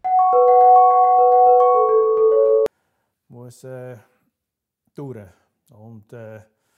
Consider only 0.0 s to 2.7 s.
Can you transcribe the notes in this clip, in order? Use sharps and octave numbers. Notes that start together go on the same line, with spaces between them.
F#5
C#6
B4
F#5
F#5
C#6
F#5
F#5
B4
F#5
B4
C#6
A4
A4
A4
A4
C#5
A4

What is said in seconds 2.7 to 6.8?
muss äh, durch. Und äh,